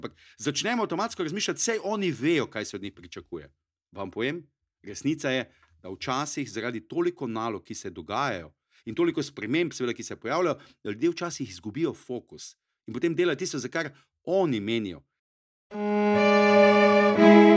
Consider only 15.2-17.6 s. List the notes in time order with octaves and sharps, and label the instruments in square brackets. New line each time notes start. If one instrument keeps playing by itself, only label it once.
[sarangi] G#3
[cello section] D5
[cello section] G#3 E4 [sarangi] G#4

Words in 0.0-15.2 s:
Ampak začnemo avtomatsko razmišljati, vse oni vejo, kaj se od njih pričakuje. Vam povem, resnica je, da včasih zaradi toliko nalog, ki se dogajajo in toliko sprememb, seveda, ki se pojavljajo, da ljudje včasih izgubijo fokus in potem delajo tisto, za kar oni menijo,